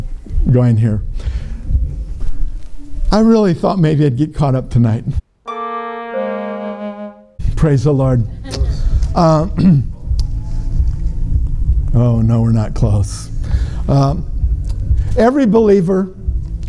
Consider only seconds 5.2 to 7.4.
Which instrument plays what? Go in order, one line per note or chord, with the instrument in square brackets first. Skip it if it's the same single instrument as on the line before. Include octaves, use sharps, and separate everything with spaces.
[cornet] A#3 [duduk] A4 [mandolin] D6
[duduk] G#3 [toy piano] C5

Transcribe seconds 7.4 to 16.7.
Praise the Lord. Uh, oh, no, we're not close. Uh, every believer